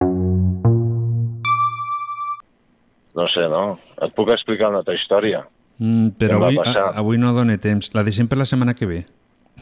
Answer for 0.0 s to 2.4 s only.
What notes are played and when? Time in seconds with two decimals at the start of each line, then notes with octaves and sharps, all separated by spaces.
0.01 F#2
0.65 A#2
1.45 D6